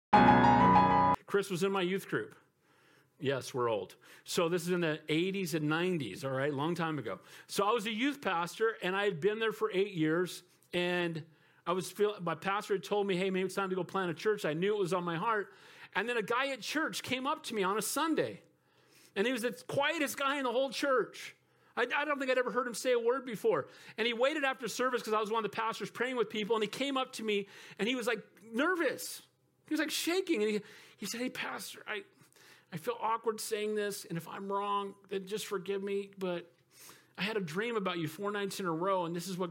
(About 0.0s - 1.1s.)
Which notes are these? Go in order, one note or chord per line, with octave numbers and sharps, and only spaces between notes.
C#2 B2 F#3 G#5
G#5
A#5
F#2 D#3 F#3 B5
G#5
B5